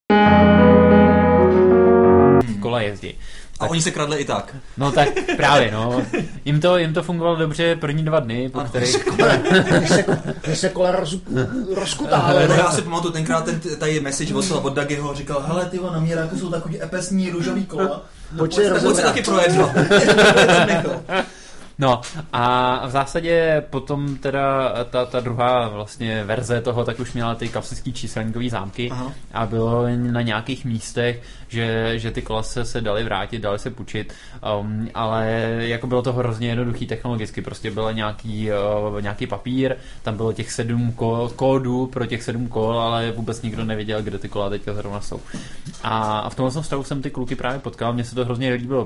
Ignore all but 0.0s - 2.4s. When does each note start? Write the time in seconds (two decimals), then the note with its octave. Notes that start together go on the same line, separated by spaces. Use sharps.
0.10 G#3
0.26 F2
0.42 G#3
0.58 B3
0.74 G#3
0.91 G#3
1.07 G#3
1.23 B3
1.38 F#3
1.55 F#3
1.71 A#3
1.86 A#3
2.03 F#2
2.19 C#3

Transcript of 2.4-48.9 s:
hmm. kola jezdí. A oni se kradli i tak. No tak právě, no. Jim to, jim to fungovalo dobře první dva dny, po kterých... Když se, když se kola roz, rozkutávaly. No, já si pamatuju tenkrát ten tady message od, od Dagiho, říkal, hele ty na Míráku jsou takový epesní růžový kola. Não, Pode ser. Não, No a v zásadě potom teda ta, ta druhá vlastně verze toho tak už měla ty klasické číselníkové zámky Aha. a bylo na nějakých místech, že, že ty kolase se daly vrátit, daly se půjčit, um, ale jako bylo to hrozně jednoduchý technologicky, prostě byl nějaký, uh, nějaký papír, tam bylo těch sedm ko- kódů pro těch sedm kol, ale vůbec nikdo nevěděl, kde ty kola teďka zrovna jsou. A, a v tomhle stavu jsem ty kluky právě potkal, mně se to hrozně líbilo,